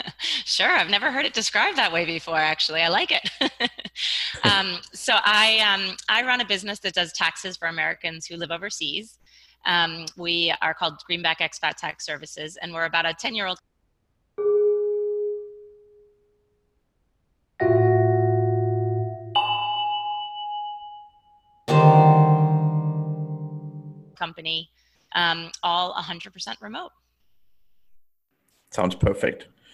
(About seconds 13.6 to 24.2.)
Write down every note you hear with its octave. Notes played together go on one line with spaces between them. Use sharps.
G#4
A2 F4 F#4 E5 F#5 A#6
G#5 F#7
D3 D#3 G3 C5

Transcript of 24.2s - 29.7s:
company, um, all 100% remote. Sounds perfect.